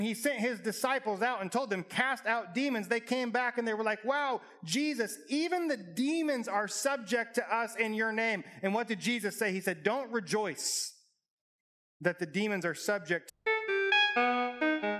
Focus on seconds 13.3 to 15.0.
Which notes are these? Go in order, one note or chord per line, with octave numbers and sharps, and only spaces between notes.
A4
G4
G#5
B3
D#4
G#3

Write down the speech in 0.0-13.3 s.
he sent his disciples out and told them, cast out demons, they came back and they were like, wow, Jesus, even the demons are subject to us in your name. And what did Jesus say? He said, don't rejoice that the demons are subject